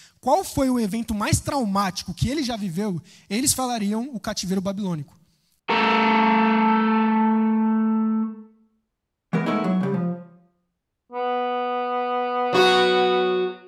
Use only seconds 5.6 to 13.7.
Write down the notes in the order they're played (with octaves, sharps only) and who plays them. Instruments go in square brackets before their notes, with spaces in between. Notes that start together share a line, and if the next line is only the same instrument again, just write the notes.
[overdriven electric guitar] A3 A#4
[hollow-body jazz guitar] E3 G#3 B3 A#4
G#3 A3 B3 D#4 E4
F#3
C#3 G3
F3
[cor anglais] B3
[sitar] F#3 F#4